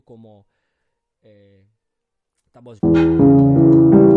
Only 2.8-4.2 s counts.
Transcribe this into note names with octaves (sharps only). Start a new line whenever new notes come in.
E2
C#3
E3
G3